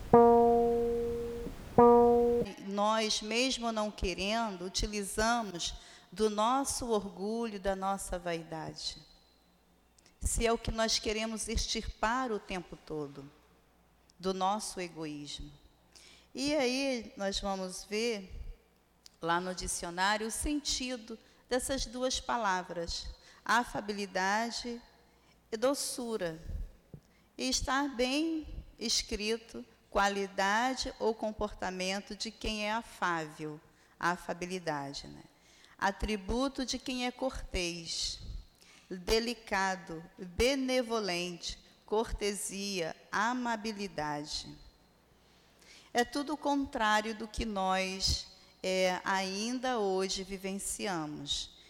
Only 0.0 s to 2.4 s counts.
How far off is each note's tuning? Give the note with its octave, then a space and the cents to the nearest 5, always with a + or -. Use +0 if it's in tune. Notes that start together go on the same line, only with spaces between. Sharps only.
A#3 +15
A#3 +40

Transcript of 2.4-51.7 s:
nós, mesmo não querendo, utilizamos do nosso orgulho, da nossa vaidade? se é o que nós queremos extirpar o tempo todo do nosso egoísmo. E aí nós vamos ver lá no dicionário o sentido dessas duas palavras, afabilidade e doçura. E está bem escrito qualidade ou comportamento de quem é afável, a afabilidade, né? Atributo de quem é cortês delicado, benevolente, cortesia, amabilidade. É tudo o contrário do que nós é, ainda hoje vivenciamos.